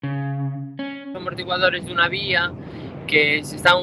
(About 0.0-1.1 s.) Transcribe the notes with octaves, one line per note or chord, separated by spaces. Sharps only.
C#3
C#4